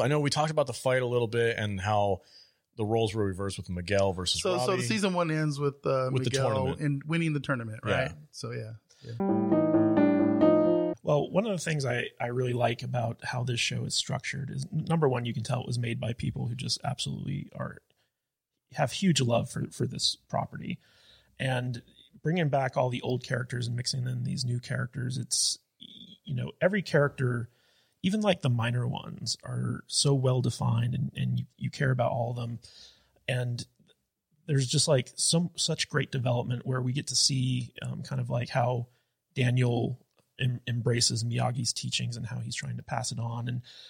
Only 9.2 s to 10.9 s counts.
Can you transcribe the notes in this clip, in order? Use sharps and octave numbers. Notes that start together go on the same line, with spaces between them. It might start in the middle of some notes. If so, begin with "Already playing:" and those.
Already playing: G3
A2
E3 D#4
A2
G3 D4
A2
F3 D#4
F3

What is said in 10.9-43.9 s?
Well, one of the things I, I really like about how this show is structured is number one, you can tell it was made by people who just absolutely are have huge love for for this property, and bringing back all the old characters and mixing in these new characters. It's you know every character, even like the minor ones, are so well defined, and and you, you care about all of them, and there's just like some such great development where we get to see um, kind of like how Daniel em- embraces Miyagi's teachings and how he's trying to pass it on, and